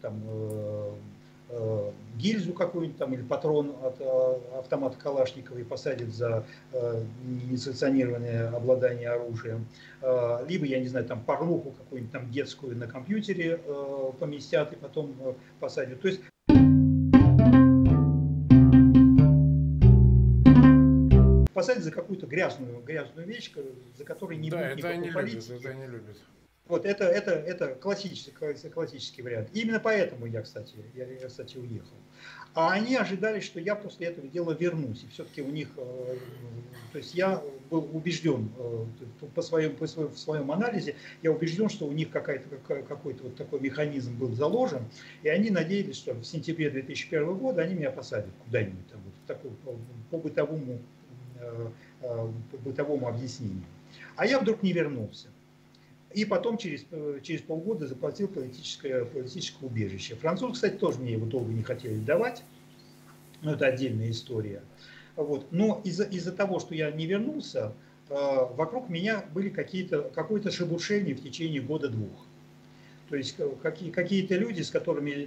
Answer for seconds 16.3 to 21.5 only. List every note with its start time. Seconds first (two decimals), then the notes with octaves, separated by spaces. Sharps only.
16.49 D4
16.54 F2 D3 C4
17.13 C4
17.20 F2 D4
17.25 C3
17.39 A3
17.45 B3
17.53 C4
17.85 E2 D3
18.50 D2 C3 C4
18.72 C4
18.95 C4
19.16 D2 D3
19.81 C2 B2
20.46 D2 D3 C4
20.55 B3
20.63 C4
21.11 C2 C3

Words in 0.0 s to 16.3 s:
там Э, гильзу какую-нибудь там или патрон от э, автомата Калашникова и посадят за э, несанкционированное обладание оружием, либо, я не знаю, там порнуху какую-нибудь там детскую на компьютере поместят и потом посадят. То есть